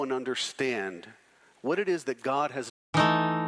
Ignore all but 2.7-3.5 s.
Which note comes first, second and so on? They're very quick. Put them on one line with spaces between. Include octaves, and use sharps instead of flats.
E3 D#4 A3